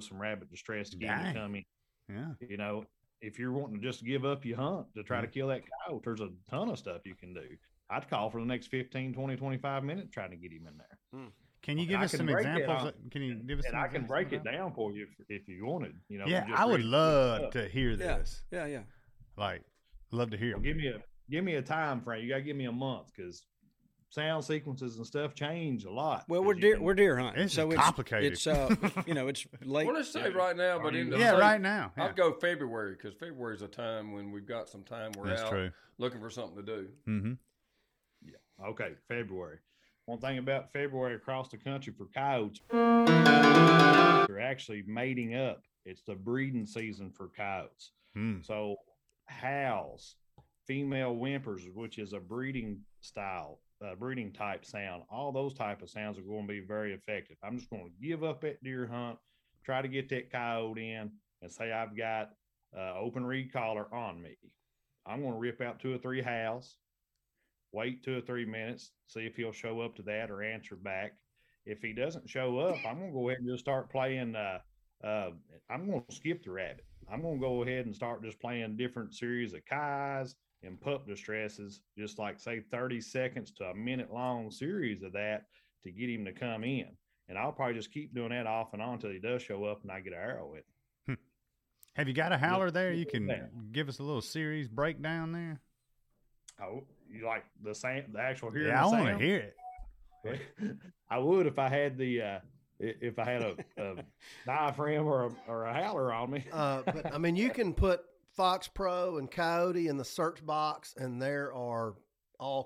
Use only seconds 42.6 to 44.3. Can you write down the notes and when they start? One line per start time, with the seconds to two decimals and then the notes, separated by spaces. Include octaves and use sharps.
42.71 A#3
43.07 E3 A#3
43.26 D3
43.43 D3 G4
43.55 E3
43.67 E3
43.79 D3
43.93 G3
43.98 F3